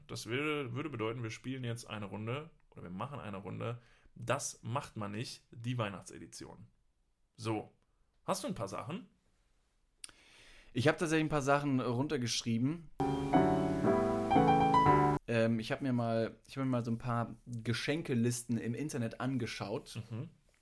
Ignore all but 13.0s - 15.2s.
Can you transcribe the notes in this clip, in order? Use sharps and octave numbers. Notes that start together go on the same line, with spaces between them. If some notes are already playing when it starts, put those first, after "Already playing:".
Already playing: D2 C#3 G3 G5
F#2 D3 G3 C#4 E4 F#5
A2 G3 B3 E4
G5
C#3 E3 A3 F#5
G5
G5
B5
D2 D3 G3 B5